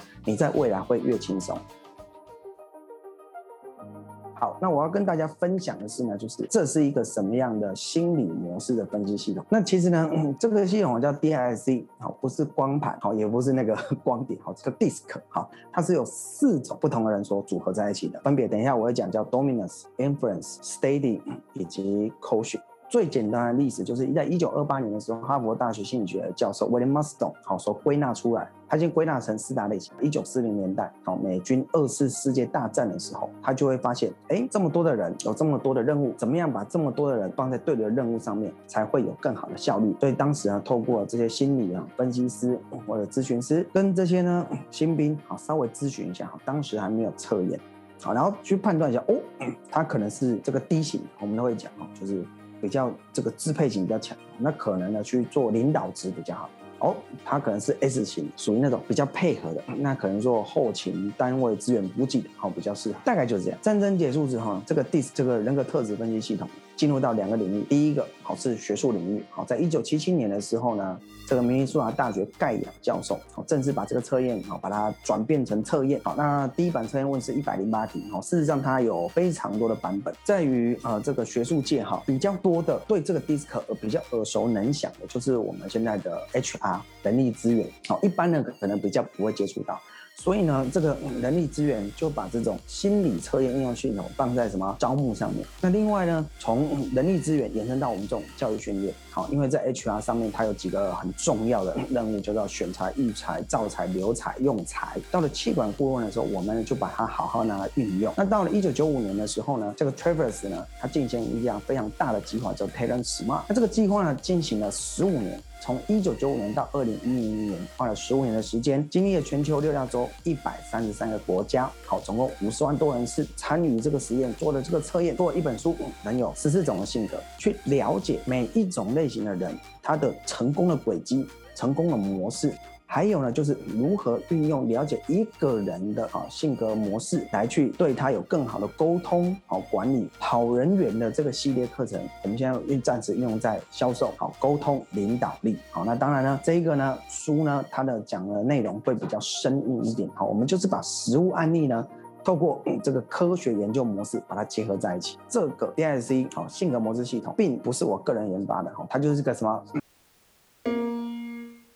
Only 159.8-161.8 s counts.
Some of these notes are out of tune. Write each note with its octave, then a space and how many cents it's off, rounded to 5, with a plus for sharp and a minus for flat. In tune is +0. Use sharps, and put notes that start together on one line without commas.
A#3 +15